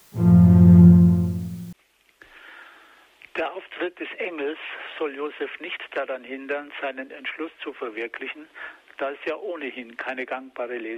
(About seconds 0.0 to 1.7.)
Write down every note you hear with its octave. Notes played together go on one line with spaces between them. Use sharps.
F#2 A2 F3